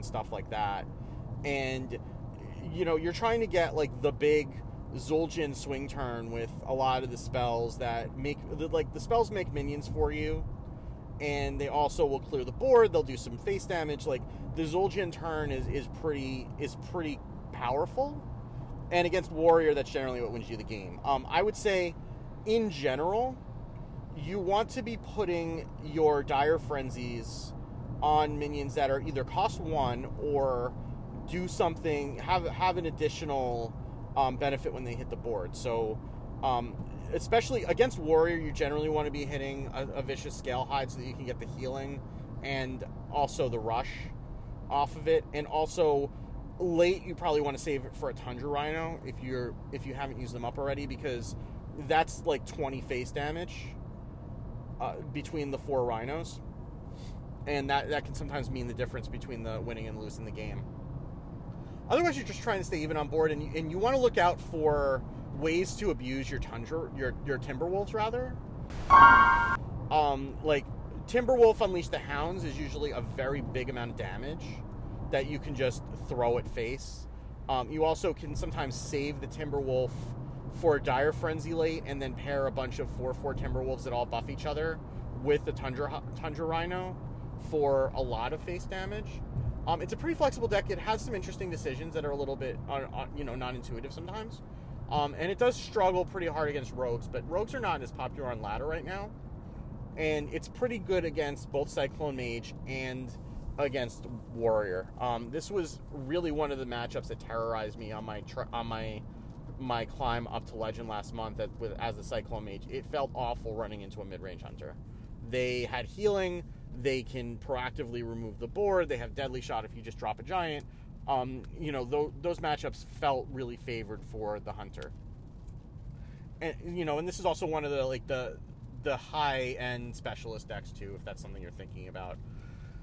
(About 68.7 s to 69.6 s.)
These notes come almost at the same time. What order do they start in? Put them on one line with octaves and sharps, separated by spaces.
C#6 C6 G6 A#5 F6